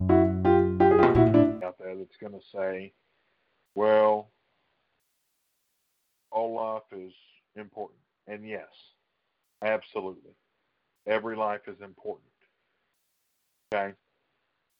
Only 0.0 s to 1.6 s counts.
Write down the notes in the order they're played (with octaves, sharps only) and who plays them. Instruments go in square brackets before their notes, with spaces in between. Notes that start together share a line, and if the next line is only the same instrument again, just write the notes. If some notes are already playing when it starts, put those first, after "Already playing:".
Already playing: [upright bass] F#2
[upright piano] E4 F#4
F4 G4
F4 G4
G#4
F4 G4
[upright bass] B2
[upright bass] A#2 [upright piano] E4 F#4
[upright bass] A2
[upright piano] D4 E4